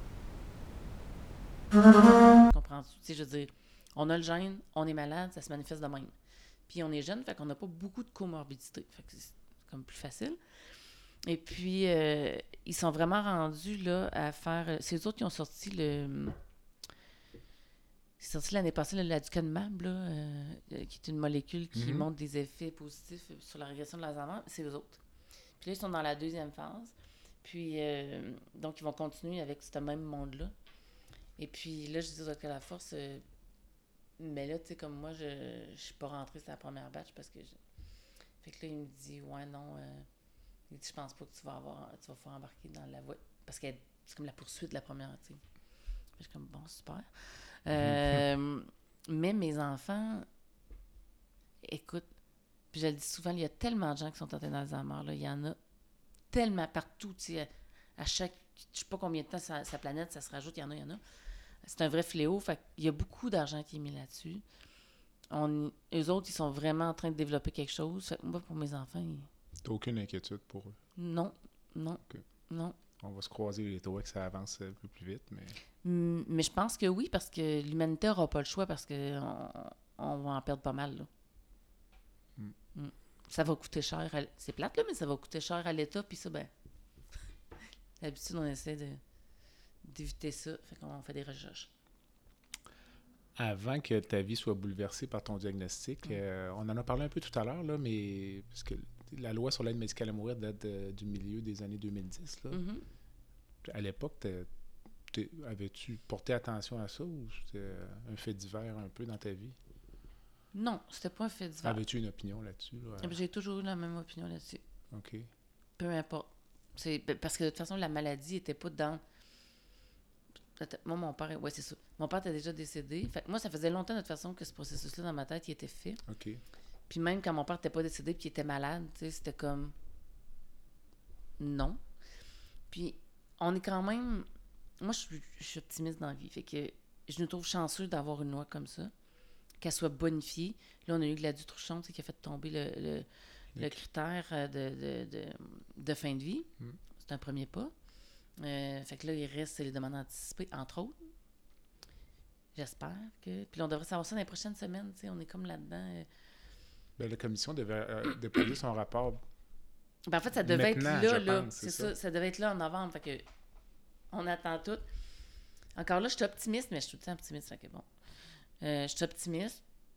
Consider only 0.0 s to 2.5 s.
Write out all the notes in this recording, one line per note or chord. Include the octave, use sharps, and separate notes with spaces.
G#3
A3
G#3
A#3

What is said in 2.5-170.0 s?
comprends? Tu sais, je veux dire, on a le gène, on est malade, ça se manifeste de même. Puis on est jeune, fait qu'on n'a pas beaucoup de comorbidité. Fait que c'est comme plus facile. Et puis, euh, ils sont vraiment rendus là à faire... C'est eux autres qui ont sorti le... C'est sorti l'année passée, le l'aducanumab, là, euh, euh, qui est une molécule qui Mhm. montre des effets positifs sur la régression de l'Alzheimer. C'est eux autres. Puis là, ils sont dans la deuxième phase. Puis, euh, donc, ils vont continuer avec ce même monde-là. Et puis là, je dis au La Force, euh, mais là, tu sais, comme moi, je je suis pas rentrée sur la première batch parce que. je- Fait que là, il me dit, ouais, non, euh, il dit, je pense pas que tu vas avoir, tu vas pouvoir embarquer dans la voie. Parce que c'est comme la poursuite de la première, tu sais. Je suis comme, bon, super. Euh, mais mes enfants, écoute, puis je le dis souvent, il y a tellement de gens qui sont atteints d'Alzheimer, là. Il y en a tellement partout, tu sais. À chaque, je sais pas combien de temps sa, sa planète, ça se rajoute, il y en a, il y en a. C'est un vrai fléau, fait qu'il y a beaucoup d'argent qui est mis là-dessus. On, eux autres, ils sont vraiment en train de développer quelque chose. Fait que moi, pour mes enfants, ils- T'as aucune inquiétude pour eux? non, non, non. On va se croiser les doigts que ça avance un peu plus vite, mais... Mm, Mais je pense que oui, parce que l'humanité n'aura pas le choix parce que on, va en perdre pas mal. Là. Mm. Mm. Ça va coûter cher. à C'est plate, là, mais ça va coûter cher à l'État. Puis ça, ben, d'habitude, on essaie de, d'éviter ça. Fait qu'on fait des recherches. Avant que ta vie soit bouleversée par ton diagnostic, Mm. euh, on en a parlé un peu tout à l'heure, là, mais parce que la loi sur l'aide médicale à mourir date de- du milieu des années 2010. Là. Mhm. À l'époque, avais-tu porté attention à ça ou c'était un fait divers un peu dans ta vie? Non, c'était pas un fait divers. Avais-tu une opinion là-dessus? là? J'ai toujours eu la même opinion là-dessus. OK. Peu importe. C'est ben, parce que de toute façon, la maladie était pas dans. Moi, mon père, ouais, c'est ça. Mon père était déjà décédé. Fait moi, ça faisait longtemps de toute façon que ce processus-là dans ma tête, il était fait. OK. Puis même quand mon père n'était pas décédé puis il était malade, tu sais, c'était comme non. Puis on est quand même moi je suis, je suis optimiste dans la vie, fait que je nous trouve chanceux d'avoir une loi comme ça, qu'elle soit bonifiée. Là, on a eu Gladys Trouchon, qui a fait tomber le, le, le critère euh, de, de, de, de fin de vie. Mm. C'est un premier pas. Euh, fait que là, il reste les demandes anticipées, entre autres. J'espère que. Puis là, on devrait savoir ça dans les prochaines semaines, tu sais, on est comme là-dedans. euh, Ben, la commission devait euh, déposer son rapport. Ben, en fait, ça devait être là, là. pense, C'est c'est ça. ça. ça. devait être là en novembre. Fait que on attend tout. Encore là, je suis optimiste, mais je suis tout le temps optimiste. Fait que bon. Euh, je suis optimiste.